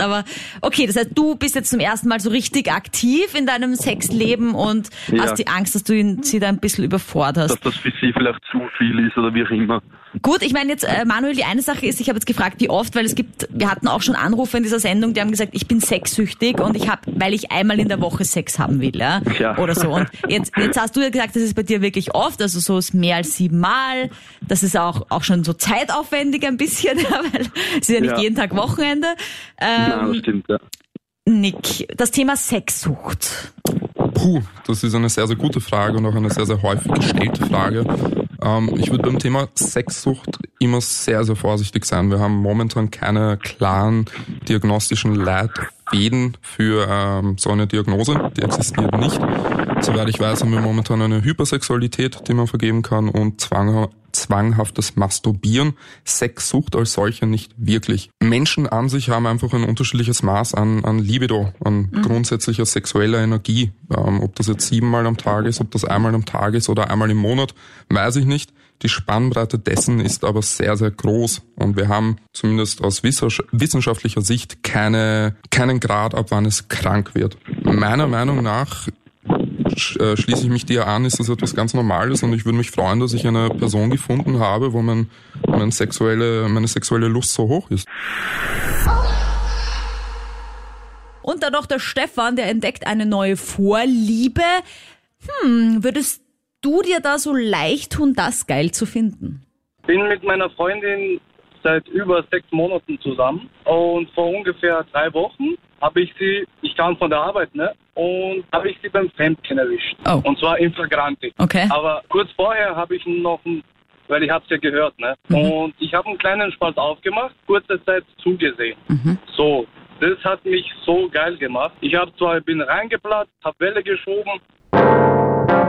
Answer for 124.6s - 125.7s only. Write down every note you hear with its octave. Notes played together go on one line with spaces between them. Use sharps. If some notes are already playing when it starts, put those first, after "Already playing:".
G2 C#3 F3 A3 A#3
F3 G3 C#4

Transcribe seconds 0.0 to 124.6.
Aber okay, das heißt, du bist jetzt zum ersten Mal so richtig aktiv in deinem Sexleben und Ja. hast die Angst, dass du ihn, sie da ein bisschen überforderst. Dass das für sie vielleicht zu viel ist oder wie auch immer. Gut, ich meine jetzt, äh, Manuel, die eine Sache ist, ich habe jetzt gefragt, wie oft, weil es gibt, wir hatten auch schon Anrufe in dieser Sendung, die haben gesagt, ich bin sexsüchtig und ich habe, weil ich einmal in der Woche Sex haben will, ja, Ja. oder so. Und jetzt, jetzt hast du ja gesagt, das ist bei dir wirklich oft, also so ist mehr als siebenmal. Das ist auch auch schon so zeitaufwendig ein bisschen, ja, weil es ist ja nicht Ja. jeden Tag Wochenende. Nein, das Ähm, stimmt, ja. Nick, das Thema Sexsucht. Puh, das ist eine sehr, sehr gute Frage und auch eine sehr, sehr häufig gestellte Frage. Ähm, ich würde beim Thema Sexsucht immer sehr, sehr vorsichtig sein. Wir haben momentan keine klaren diagnostischen Leitfäden für ähm, so eine Diagnose. Die existiert nicht. Soweit ich weiß, haben wir momentan eine Hypersexualität, die man vergeben kann und zwang, zwanghaftes Masturbieren. Sexsucht als solche nicht wirklich. Menschen an sich haben einfach ein unterschiedliches Maß an, an Libido, an grundsätzlicher sexueller Energie. Ähm, ob das jetzt siebenmal am Tag ist, ob das einmal am Tag ist oder einmal im Monat, weiß ich nicht. Die Spannbreite dessen ist aber sehr, sehr groß. Und wir haben zumindest aus wissensch- wissenschaftlicher Sicht keine, keinen Grad, ab wann es krank wird. Meiner Meinung nach äh, schließe ich mich dir an, ist das etwas ganz Normales und ich würde mich freuen, dass ich eine Person gefunden habe, wo mein, mein sexuelle, meine sexuelle Lust so hoch ist. Und dann noch der Stefan, der entdeckt eine neue Vorliebe. Hm, würdest du dir da so leicht tun, das geil zu finden? bin mit meiner Freundin seit über sechs Monaten zusammen und vor ungefähr drei Wochen habe ich sie, ich kam von der Arbeit, ne, und habe ich sie beim Fremdgehen erwischt. Oh. Und zwar in Flagranti. Okay. Aber kurz vorher habe ich noch, ein, weil ich es ja gehört, ne, und ich habe einen kleinen Spalt aufgemacht, kurze Zeit zugesehen. So, das hat mich so geil gemacht. Ich habe zwar bin reingeplatzt, habe Welle geschoben,